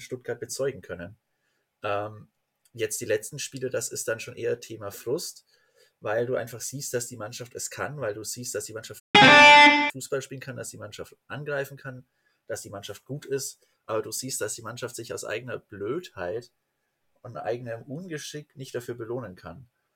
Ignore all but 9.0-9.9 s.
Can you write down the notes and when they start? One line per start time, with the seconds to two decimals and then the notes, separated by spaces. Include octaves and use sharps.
9.16 G#4
9.21 C4
9.27 D4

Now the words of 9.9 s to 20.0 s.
Fußball spielen kann, dass die Mannschaft angreifen kann, dass die Mannschaft gut ist, aber du siehst, dass die Mannschaft sich aus eigener Blödheit und eigenem Ungeschick nicht dafür belohnen kann.